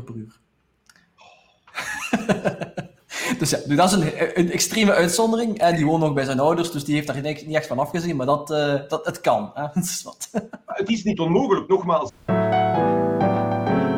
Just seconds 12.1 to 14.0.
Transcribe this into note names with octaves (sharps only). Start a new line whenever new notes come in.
A2 F#3 A3 E5
F#5
A2 E3 G3 B3 G#5
A2 F#3 B3 D4 G5
G5
G5
C#3 F#3 A3 C4 G5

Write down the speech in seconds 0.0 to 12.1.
per uur. Dus ja, dat is een, extreme uitzondering. En die woont nog bij zijn ouders, dus die heeft daar niet echt van afgezien, maar dat, uh, dat, het kan. Hè? is wat. het is niet onmogelijk, nogmaals.